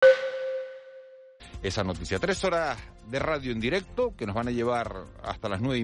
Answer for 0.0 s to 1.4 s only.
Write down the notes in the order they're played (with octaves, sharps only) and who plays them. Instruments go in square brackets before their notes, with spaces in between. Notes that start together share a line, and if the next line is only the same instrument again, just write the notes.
[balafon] C5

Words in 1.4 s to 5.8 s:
esa noticia. Tres horas de radio en directo que nos van a llevar hasta las nueve y